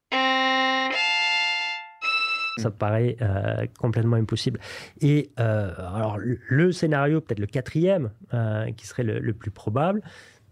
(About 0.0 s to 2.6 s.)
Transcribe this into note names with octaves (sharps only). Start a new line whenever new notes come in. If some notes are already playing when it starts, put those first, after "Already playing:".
C4 A#6
F5 A5
E6 E7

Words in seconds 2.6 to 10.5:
ça paraît euh, complètement impossible. Et alors, le, scénario, peut-être le quatrième, qui serait le, le plus probable,